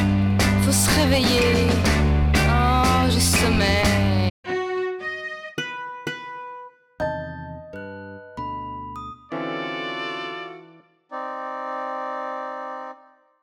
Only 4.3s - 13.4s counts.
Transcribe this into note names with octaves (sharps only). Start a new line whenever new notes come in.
F#4
D#5
B4
B4
E2 C3 D#3 D#5 A5 G6 A6
G2 B4 F#6
D2 B2 D3 B5
D#6
D3 E3 C4 C#4 F4 F#4 A4 D5
C4 D#4 D5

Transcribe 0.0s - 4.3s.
faut se réveiller.